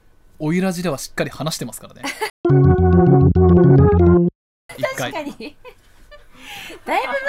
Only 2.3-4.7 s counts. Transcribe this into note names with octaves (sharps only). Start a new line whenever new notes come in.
F4
C#3 F#4
F2
F2
F3
C#3
F2
F2 F#4
F3
F#4
C#3
F2 G#4
F2
F4
F3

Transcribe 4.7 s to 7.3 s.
確かに。だいぶ